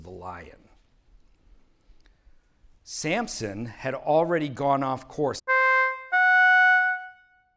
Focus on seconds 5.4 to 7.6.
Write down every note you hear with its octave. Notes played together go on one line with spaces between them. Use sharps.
C5
F#5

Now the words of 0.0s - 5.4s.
the lion. Samson had already gone off course